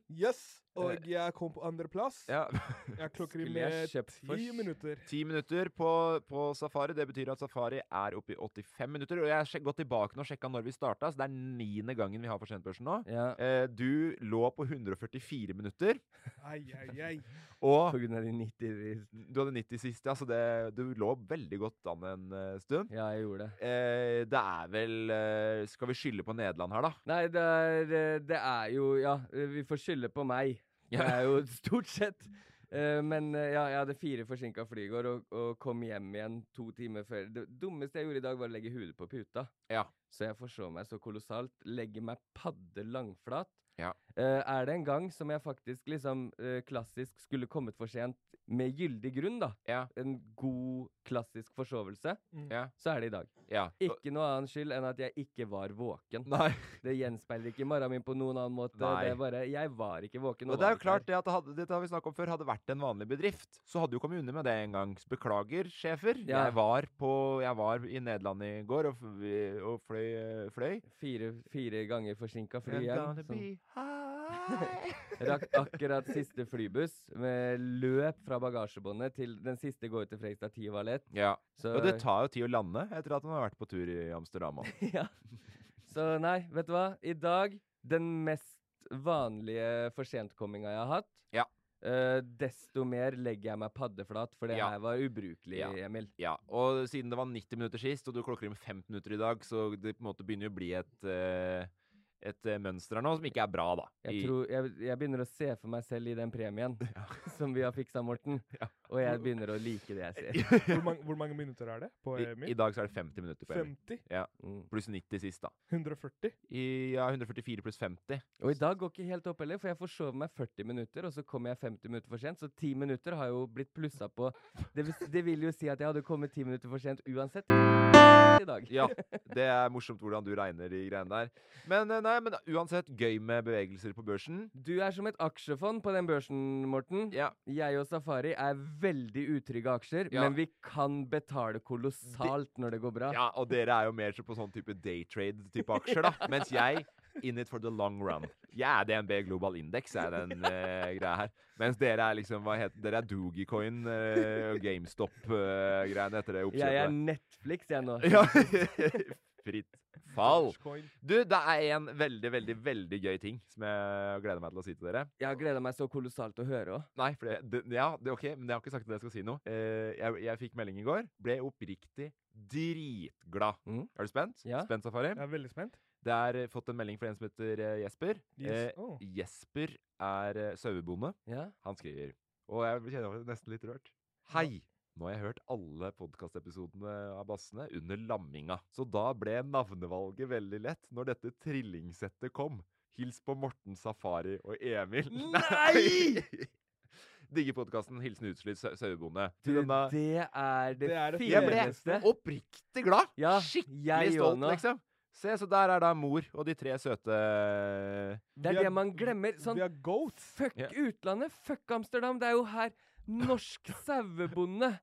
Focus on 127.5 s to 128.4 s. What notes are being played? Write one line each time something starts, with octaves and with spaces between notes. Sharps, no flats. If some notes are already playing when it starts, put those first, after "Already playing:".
Already playing: A2 G3 C4
D4